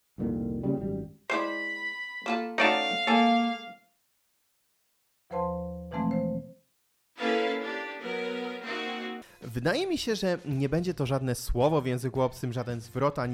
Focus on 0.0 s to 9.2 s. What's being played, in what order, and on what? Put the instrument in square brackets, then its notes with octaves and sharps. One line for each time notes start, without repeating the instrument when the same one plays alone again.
[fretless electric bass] C2 F2 A#2 D#3
A#2 C#3 G3
G#1 F#2 G3
[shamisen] G#3 E4 D5 [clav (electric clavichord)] C5 [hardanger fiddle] B5
[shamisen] A#3 F4 A4
[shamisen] A3 C#4 F#4 [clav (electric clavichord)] D#4 D5 A5 [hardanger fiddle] F5
[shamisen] G#3 A#4 G#5 [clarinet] A#3 [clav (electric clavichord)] A4
[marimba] D#2 F3 B4 C5 A5 C6
B2 E3 F3 G#3 A3 C4
C5
[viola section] A#3 C#4 E4 A4 B4 F5
D4 G4
F#3 B3 A#4
A#3 C4 D#4 F#4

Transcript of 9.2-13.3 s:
Wydaje mi się, że nie będzie to żadne słowo w języku obcym, żaden zwrot ani